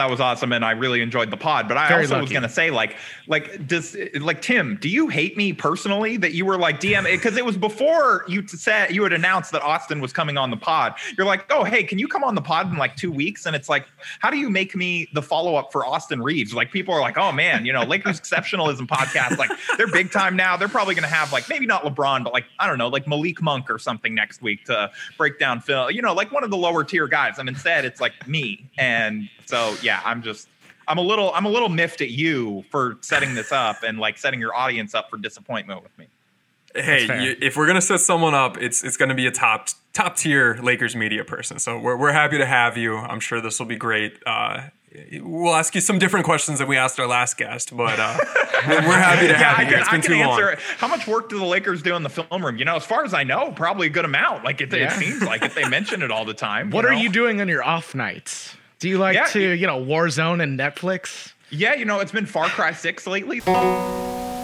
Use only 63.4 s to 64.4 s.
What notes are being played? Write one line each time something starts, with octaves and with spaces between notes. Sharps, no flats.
F#3
B3
F#3